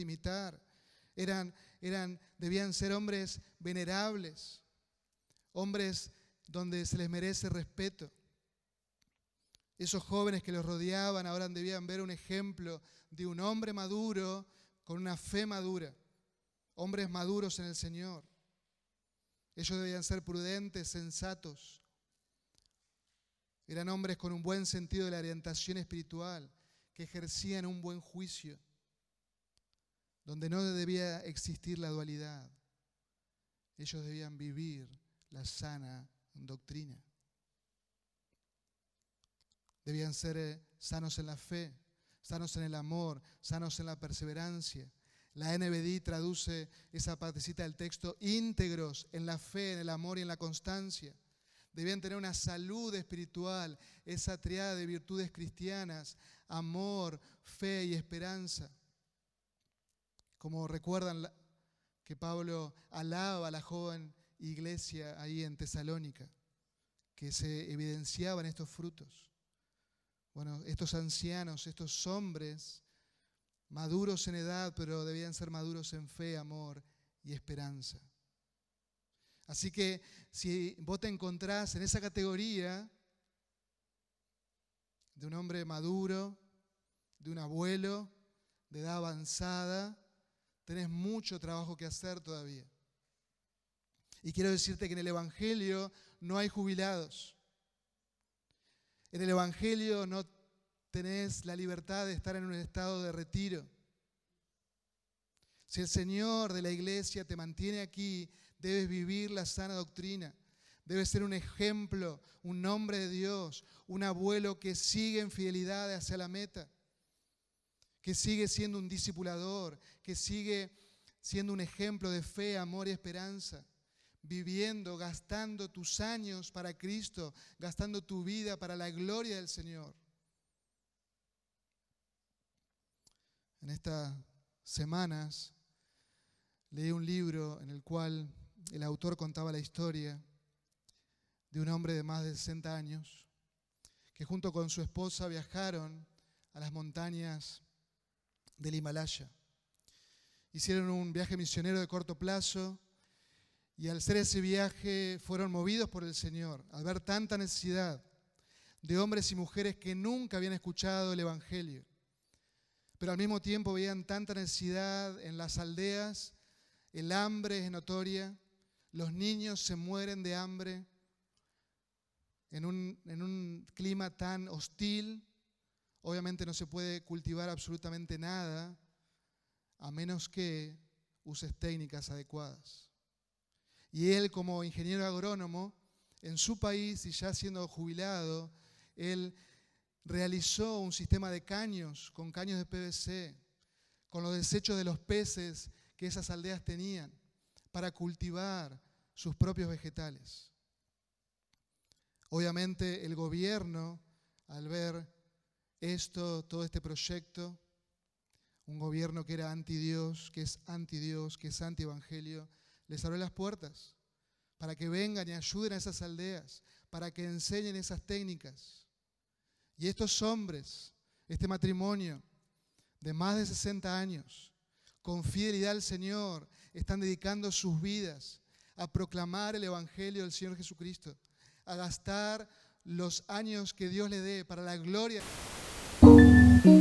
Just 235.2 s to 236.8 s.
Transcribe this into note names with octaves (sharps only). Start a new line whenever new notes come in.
E2 G#2 B3 D4 A#4
A6
F#3 D#4